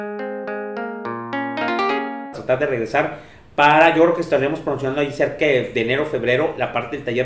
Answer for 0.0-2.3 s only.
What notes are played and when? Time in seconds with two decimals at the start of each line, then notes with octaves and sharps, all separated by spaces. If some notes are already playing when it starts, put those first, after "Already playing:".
Already playing: G#3
0.19 C4
0.47 G#3
0.77 A#3
1.05 A#2
1.33 C#4
1.57 A#3 D#4
1.68 F4
1.79 G4
1.89 C#4 G#4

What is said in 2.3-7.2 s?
tratar de regresar para, yo creo que estaremos promocionando ahí cerca de, enero, febrero, la parte del taller